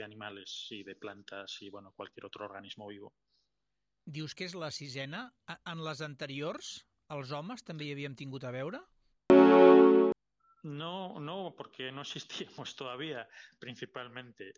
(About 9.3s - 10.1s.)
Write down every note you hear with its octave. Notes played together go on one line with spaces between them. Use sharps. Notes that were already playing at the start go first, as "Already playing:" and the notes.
Already playing: F#3 A3 C#4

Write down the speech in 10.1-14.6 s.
No, no, porque no existíamos todavía, principalmente.